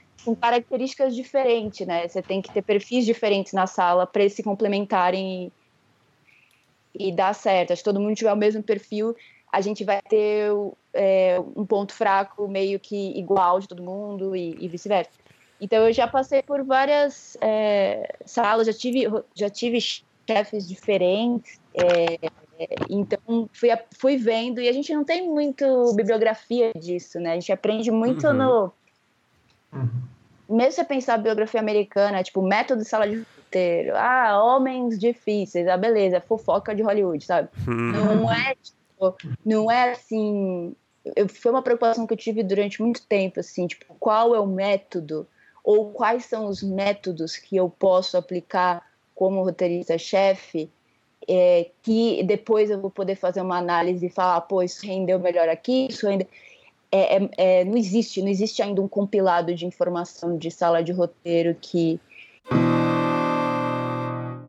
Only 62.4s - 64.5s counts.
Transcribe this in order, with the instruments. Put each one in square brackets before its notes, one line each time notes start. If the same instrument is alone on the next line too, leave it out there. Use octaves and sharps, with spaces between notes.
[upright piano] B2 E3 [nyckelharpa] D4 C5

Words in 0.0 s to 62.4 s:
com características diferentes, né? Você tem que ter perfis diferentes na sala para eles se complementarem e, e dar certo. Acho que todo mundo tiver o mesmo perfil, a gente vai ter é, um ponto fraco meio que igual de todo mundo e, e vice-versa. Então eu já passei por várias é, salas, já tive, já tive chefes diferentes, é, então fui, fui vendo e a gente não tem muito bibliografia disso, né? A gente aprende muito uhum. no uhum. mesmo você pensar a biografia americana, tipo método de sala de roteiro, ah, homens difíceis, ah, beleza, fofoca de Hollywood, sabe? Uhum. Não é não é assim. Eu, foi uma preocupação que eu tive durante muito tempo, assim, tipo, qual é o método ou quais são os métodos que eu posso aplicar como roteirista-chefe é, que depois eu vou poder fazer uma análise e falar, pô, isso rendeu melhor aqui, isso rendeu... É, é, é, não existe, não existe ainda um compilado de informação de sala de roteiro que